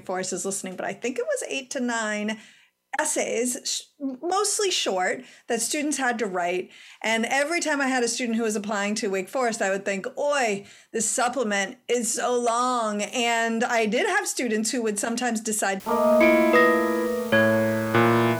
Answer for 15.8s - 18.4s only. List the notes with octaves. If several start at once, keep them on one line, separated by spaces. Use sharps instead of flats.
A3 A#3 D#5
E4 F4 C#7 D7
B4 D#6 A#6
A2 C#5 G#6
A#2 E3 F#6